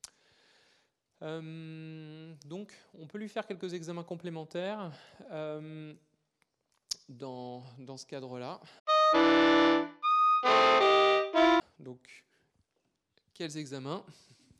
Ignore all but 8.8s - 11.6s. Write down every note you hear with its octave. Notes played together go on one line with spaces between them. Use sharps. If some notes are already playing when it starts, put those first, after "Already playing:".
D#5
E3 D4
D#6
A3 C4 D#6
G4 D#5
E4 F4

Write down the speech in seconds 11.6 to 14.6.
Donc, quels examens